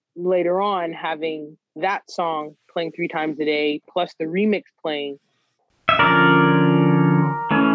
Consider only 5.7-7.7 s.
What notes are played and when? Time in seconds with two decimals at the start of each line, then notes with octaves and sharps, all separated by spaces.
5.89 E5
5.99 D3 F3 C#4 A#4 D5
7.51 E3 A3 C#4